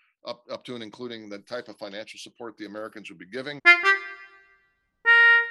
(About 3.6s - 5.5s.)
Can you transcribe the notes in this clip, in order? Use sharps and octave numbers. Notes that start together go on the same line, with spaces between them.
F4
G4
A#4